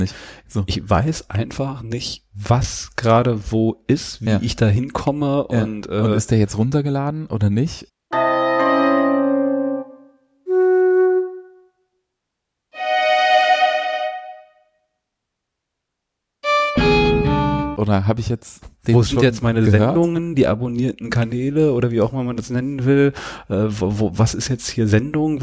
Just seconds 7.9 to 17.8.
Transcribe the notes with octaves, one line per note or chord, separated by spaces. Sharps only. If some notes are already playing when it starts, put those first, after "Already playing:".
C3 E4 D#5 A5
C#4 C5 D5
F#4
D#5 F#5
D5
D1 A1 B3 G#4
C2 D3 D4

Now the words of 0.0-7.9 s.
nicht. So. Ich weiß einfach nicht, was gerade wo ist, wie ja. ich da hinkomme ja. und, äh, und ist der jetzt runtergeladen oder nicht?